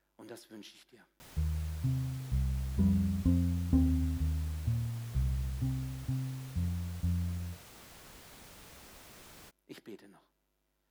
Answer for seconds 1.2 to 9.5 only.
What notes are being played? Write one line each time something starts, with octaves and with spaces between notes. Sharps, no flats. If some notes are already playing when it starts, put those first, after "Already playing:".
D#2
C3
C2
F2 G3
F2 C4
D#2 C4
D#2
A#2
C2
C3
C3
F2
F2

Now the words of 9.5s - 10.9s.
Ich bete noch.